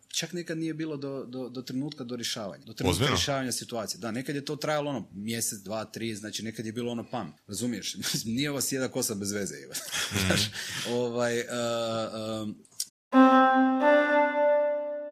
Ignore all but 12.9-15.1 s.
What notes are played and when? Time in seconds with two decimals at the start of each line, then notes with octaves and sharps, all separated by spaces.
13.14 C4
13.82 D4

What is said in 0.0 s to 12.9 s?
čak nekad nije bilo do, do, do trenutka do rješavanja. Do trenutka Ozbiljno? rješavanja situacije. Da, nekad je to trajalo ono mjesec, dva, tri, znači nekad je bilo ono pam. Razumiješ? nije ovo sjeda kosa bez veze. Znaš, ovaj, uh, e,